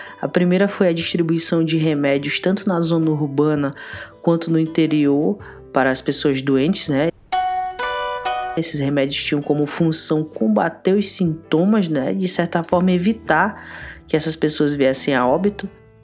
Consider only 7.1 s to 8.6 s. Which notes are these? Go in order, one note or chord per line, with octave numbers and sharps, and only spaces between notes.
F#4
B4 D5
F#4 D#5